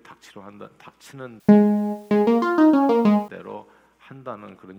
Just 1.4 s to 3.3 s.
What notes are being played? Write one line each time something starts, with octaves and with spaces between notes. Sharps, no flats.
G#3
G#3
A#3
F4
D#4
C#4
A#3
G#3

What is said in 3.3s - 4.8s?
대로 한다는 그런